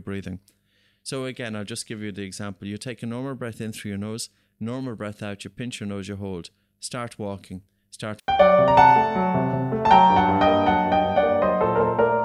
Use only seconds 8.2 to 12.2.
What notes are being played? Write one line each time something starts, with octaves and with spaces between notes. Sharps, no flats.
G5
F#3 D5 F#5
C3
A#5
C3 F#5 A5
A3
F#3
C3
C3
A3
A5
F#3 G5 A#5
G2
F#5 A5
G2
D#5 G5
A#3
F#3 F#5 A5
G2
D#5 G5
G2
D5 F#5
A#3
F#3 C5 D#5
A#2 A4 C5
A#4
A#2 A4 C5
A3 A#4 D5